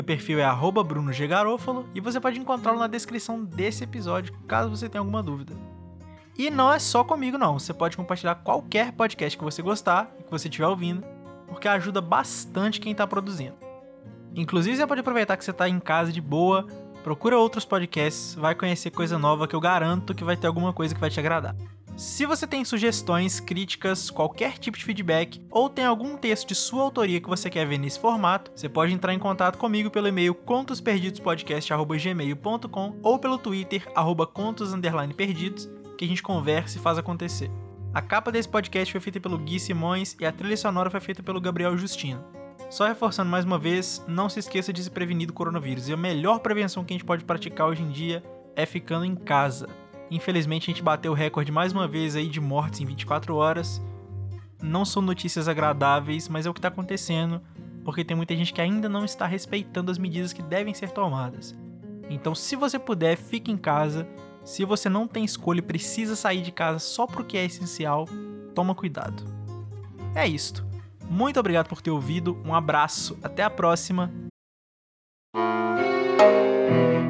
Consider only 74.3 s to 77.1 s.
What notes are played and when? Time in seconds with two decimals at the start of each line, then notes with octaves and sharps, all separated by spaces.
75.35 A2 F4
75.78 C3 F#4
76.19 G#3 A#4
76.67 B2 E3 B4